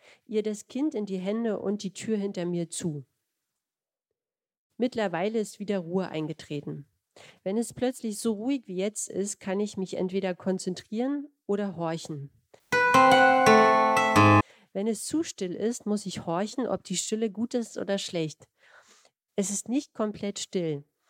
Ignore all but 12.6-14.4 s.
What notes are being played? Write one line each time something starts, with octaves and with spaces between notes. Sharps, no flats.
B4
C4
F#5
A3
E5
G#2